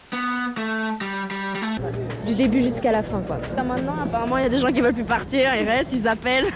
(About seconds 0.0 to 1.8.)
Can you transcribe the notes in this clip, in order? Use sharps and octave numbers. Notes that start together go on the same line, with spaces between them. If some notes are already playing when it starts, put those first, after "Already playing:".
B3
A3
G3
G3
G3
A3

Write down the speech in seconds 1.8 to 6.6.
du début jusqu'à la fin. Quoi. Maintenant, apparemment, il y a des gens qui veulent plus partir, ils restent, ils appellent.